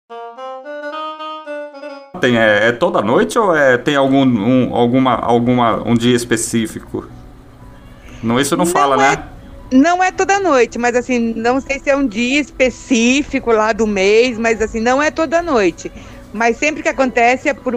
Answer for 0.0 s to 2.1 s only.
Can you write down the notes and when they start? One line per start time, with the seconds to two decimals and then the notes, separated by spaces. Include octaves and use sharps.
0.10 A#3
0.37 C4
0.65 D4
0.82 D4
0.92 D#4
1.19 D#4
1.46 D4
1.73 C#4
1.82 D4
1.88 C#4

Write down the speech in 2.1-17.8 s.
tem é, é toda noite ou é, tem algum um, alguma, alguma um dia específico? Não, isso não, fala, é, né? Não é toda noite, mas assim, não sei se é um dia específico lá do mês, mas assim, não é toda noite. Mas sempre que acontece é por